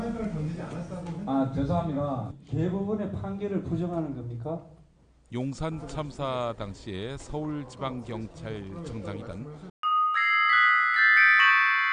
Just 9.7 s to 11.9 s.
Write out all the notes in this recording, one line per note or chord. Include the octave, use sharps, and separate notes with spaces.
D#6
E6 G#6 A#6 C7
F#6 B6
G6 A6 C7
G6 C#7 D7
C#6 G6 A#6 D7 E7 F#7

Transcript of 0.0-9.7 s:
화염병을 던지지 않았다고 아 죄송합니다. 대법원의 판결을 부정하는 겁니까? 용산 참사 당시에 서울지방경찰청장이던